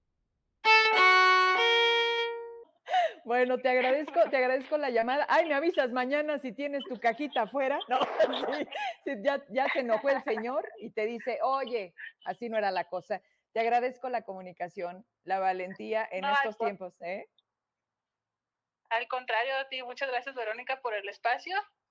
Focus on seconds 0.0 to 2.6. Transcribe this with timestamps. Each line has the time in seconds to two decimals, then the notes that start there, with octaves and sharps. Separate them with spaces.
0.65 A4 A5
0.94 F#4 F#5
1.57 A#4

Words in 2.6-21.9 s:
bueno, te agradezco, te agradezco la llamada. Ay, me avisas mañana si tienes tu cajita afuera. No, sí, ya, ya se enojó el señor y te dice, oye, así no era la cosa. Te agradezco la comunicación, la valentía en estos tiempos, ¿eh? Al contrario a ti, muchas gracias, Verónica, por el espacio